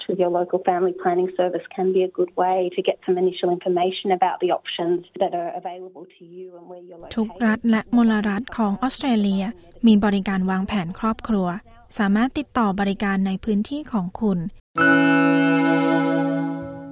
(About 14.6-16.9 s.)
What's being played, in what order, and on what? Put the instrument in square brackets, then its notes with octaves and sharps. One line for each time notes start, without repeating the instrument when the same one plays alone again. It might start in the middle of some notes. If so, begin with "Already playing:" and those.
[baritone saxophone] E3 [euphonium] C#4 [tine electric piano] E6 F#6